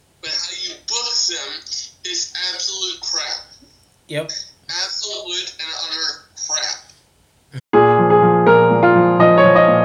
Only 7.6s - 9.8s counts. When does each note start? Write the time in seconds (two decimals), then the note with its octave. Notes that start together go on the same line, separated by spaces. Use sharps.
7.73 A#2 G#4
7.98 F3
8.10 G#4
8.22 F3
8.47 A#2 A#4
8.71 A#2
8.83 F4
8.96 F3
9.19 F3 D#5
9.37 C#5
9.44 F3
9.56 D#5
9.68 A#2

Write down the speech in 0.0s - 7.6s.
But how you book them is absolute crap. Yep. Absolute and utter crap.